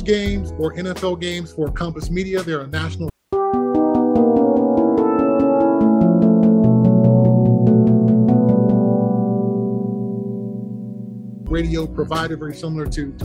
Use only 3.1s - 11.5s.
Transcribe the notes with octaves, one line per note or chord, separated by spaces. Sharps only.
G4
B3
D#4
B3
A#3
C#4
C#4
E4
A4
C#4
C#4
E4
A3
F3
A3
A3
B2
F#3
B2
B2
A#2
A3
A3
A3
B3
G3
G3